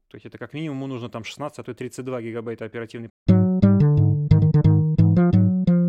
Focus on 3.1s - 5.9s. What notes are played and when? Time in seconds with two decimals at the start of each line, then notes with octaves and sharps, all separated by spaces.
3.28 G#2 F#3
3.62 G#2 G3
3.80 D3
3.97 G#2
4.31 G#2 D#3
4.42 D#3
4.54 D3
4.64 G#2 D#3
4.98 G#2 E3
5.16 F3
5.33 G#2 F#3
5.67 F3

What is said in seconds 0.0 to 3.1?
То есть это как минимум ему нужно там 16, а то и 32 гигабайта оперативной